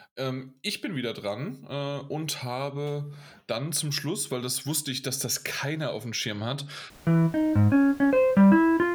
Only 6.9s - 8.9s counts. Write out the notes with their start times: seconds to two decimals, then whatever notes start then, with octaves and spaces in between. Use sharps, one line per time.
7.07 E3
7.34 D#4
7.55 G#2
7.72 C#4
8.00 C#4
8.13 C5
8.37 G3
8.52 E4
8.80 F4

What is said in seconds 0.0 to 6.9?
ähm, ich bin wieder dran äh, und habe dann zum Schluss, weil das wusste ich, dass das keiner auf dem Schirm hat,